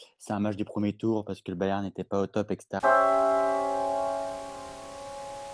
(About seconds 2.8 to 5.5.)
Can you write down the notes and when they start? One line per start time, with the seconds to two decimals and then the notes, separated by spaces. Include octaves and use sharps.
2.83 C#4 G4 C5 E5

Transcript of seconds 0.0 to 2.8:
c'est un match du premier tour, parce que le Bayern n'était pas au top, etc.,